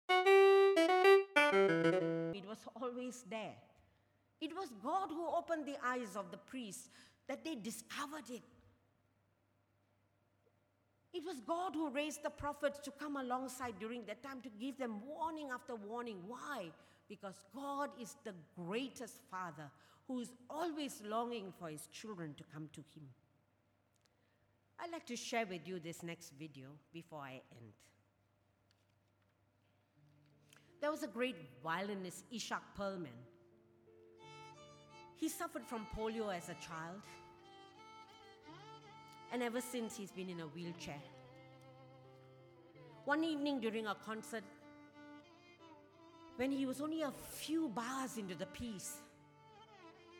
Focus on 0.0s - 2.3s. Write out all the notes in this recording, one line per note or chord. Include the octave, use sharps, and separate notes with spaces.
F#4
G4
E4
F#4
G4
D4
G3
E3
E3
F#3
E3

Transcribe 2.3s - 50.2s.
It was always there. It was God who opened the eyes of the priests that they discovered it. It was God who raised the prophets to come alongside during that time to give them warning after warning. Why? Because God is the greatest Father who is always longing for his children to come to him. I'd like to share with you this next video before I end. There was a great violinist, Itzhak Perlman. He suffered from polio as a child, and ever since he's been in a wheelchair. One evening during a concert, when he was only a few bars into the piece,